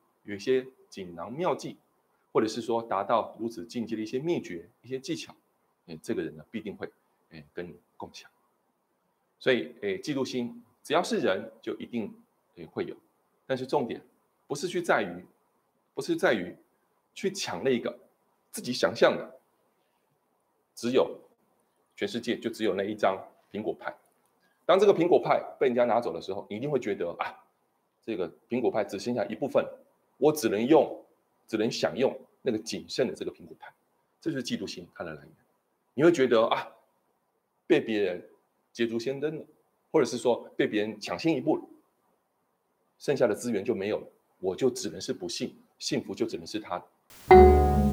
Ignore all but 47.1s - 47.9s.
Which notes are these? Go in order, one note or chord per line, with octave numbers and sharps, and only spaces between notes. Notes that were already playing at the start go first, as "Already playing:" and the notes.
D2 G#3 F#4 F#5